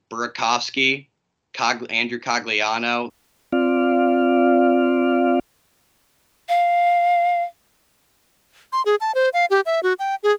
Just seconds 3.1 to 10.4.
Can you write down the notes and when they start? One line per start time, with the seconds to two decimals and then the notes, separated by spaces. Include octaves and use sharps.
3.52 C4 F4 D5 F5
6.49 F5
8.72 C6
8.86 G#4
9.01 A5
9.15 C5
9.33 F5
9.50 G4
9.66 E5
9.83 F#4
9.99 G5
10.23 G#4